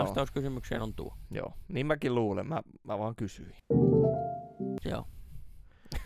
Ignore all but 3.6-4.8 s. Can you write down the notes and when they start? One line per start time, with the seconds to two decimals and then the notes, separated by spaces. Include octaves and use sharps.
3.70 F1 E2 D3 A3 A#4
3.81 G4
3.92 A4
4.03 E5
4.13 F5
4.59 C3 G3